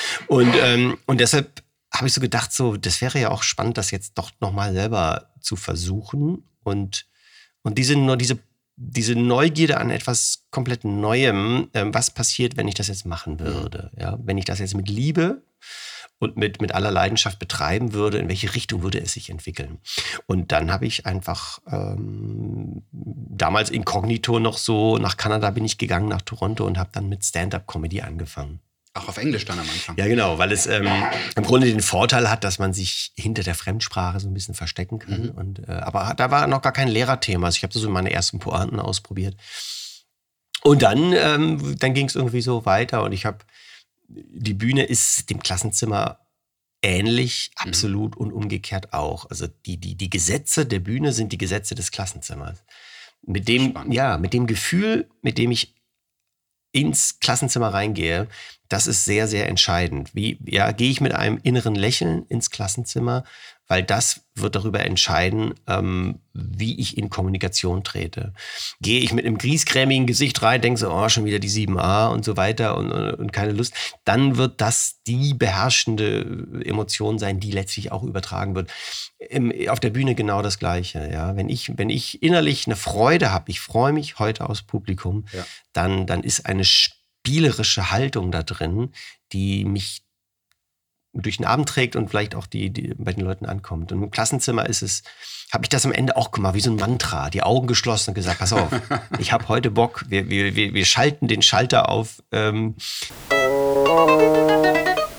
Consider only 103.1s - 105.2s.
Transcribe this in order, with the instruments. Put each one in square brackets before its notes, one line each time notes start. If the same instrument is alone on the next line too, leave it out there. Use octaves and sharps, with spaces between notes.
[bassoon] C#3 [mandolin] E5
[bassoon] C3
C#3
C#3
[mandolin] C#5
[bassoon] E3
[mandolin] C#5
[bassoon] D#3 [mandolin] C5
[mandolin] A4
A4
G#4
F#4
E4
F#4
D#5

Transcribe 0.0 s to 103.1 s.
Und, ähm, und deshalb habe ich so gedacht, so, das wäre ja auch spannend, das jetzt doch nochmal selber zu versuchen und, und diese, diese, diese Neugierde an etwas komplett Neuem, äh, was passiert, wenn ich das jetzt machen würde, ja, wenn ich das jetzt mit Liebe und mit, mit aller Leidenschaft betreiben würde, in welche Richtung würde es sich entwickeln. Und dann habe ich einfach ähm, damals inkognito noch so, nach Kanada bin ich gegangen, nach Toronto und habe dann mit Stand-up-Comedy angefangen. Auch auf Englisch dann am Anfang. Ja, genau, weil es ähm, im Grunde den Vorteil hat, dass man sich hinter der Fremdsprache so ein bisschen verstecken kann. Mhm. Und, äh, aber da war noch gar kein Lehrerthema. Also ich habe so meine ersten Pointen ausprobiert. Und dann, ähm, dann ging es irgendwie so weiter und ich habe, die Bühne ist dem Klassenzimmer ähnlich, mhm. absolut mhm. und umgekehrt auch. Also die, die, die Gesetze der Bühne sind die Gesetze des Klassenzimmers. Mit dem, Spannend. ja, mit dem Gefühl, mit dem ich ins Klassenzimmer reingehe, das ist sehr, sehr entscheidend. Wie, ja, gehe ich mit einem inneren Lächeln ins Klassenzimmer, weil das wird darüber entscheiden, ähm, wie ich in Kommunikation trete. Gehe ich mit einem griesgrämigen Gesicht rein, denke so, oh, schon wieder die 7a und so weiter und, und keine Lust, dann wird das die beherrschende Emotion sein, die letztlich auch übertragen wird. Im, auf der Bühne genau das Gleiche. Ja? Wenn, ich, wenn ich innerlich eine Freude habe, ich freue mich heute aufs Publikum, ja. dann, dann ist eine spielerische Haltung da drin, die mich durch den Abend trägt und vielleicht auch die, die bei den Leuten ankommt. Und im Klassenzimmer ist es, habe ich das am Ende auch gemacht, wie so ein Mantra, die Augen geschlossen und gesagt, pass auf, ich habe heute Bock, wir, wir, wir schalten den Schalter auf, ähm,